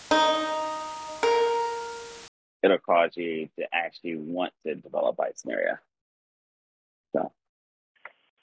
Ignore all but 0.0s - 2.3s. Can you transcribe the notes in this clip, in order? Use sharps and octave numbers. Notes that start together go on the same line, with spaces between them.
D#4
A#4